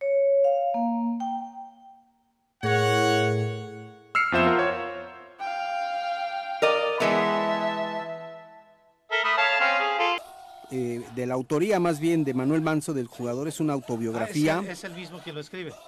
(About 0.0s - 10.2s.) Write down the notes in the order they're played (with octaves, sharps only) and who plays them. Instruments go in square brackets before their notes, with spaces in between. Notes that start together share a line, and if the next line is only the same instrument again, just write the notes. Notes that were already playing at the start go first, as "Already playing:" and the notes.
[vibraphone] C#5
F5
A#3
G5
[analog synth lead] A2 [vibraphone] G#4 A#4 [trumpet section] C#5 F#5
[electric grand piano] E6 F6 C7 C#7
F2 B3 F4 C5 E5 E7
F4 A#4 F#5
C#5
[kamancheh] F5 G5
[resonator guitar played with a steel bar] A#4 D5 D#5
[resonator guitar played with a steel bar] E3 G#3 B3 [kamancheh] E5 A5
[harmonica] A4 A#4 E5
A3 B5 D#6
C#5 F5 A5
C4 C#4 F5
G#4
F4 A4